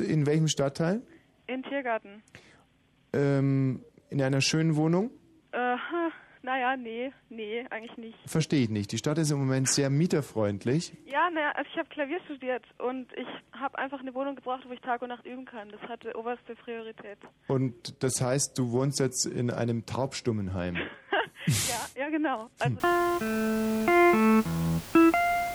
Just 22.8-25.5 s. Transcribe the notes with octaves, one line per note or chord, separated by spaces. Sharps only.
F4
A3
F4
A3
E2
E4
F5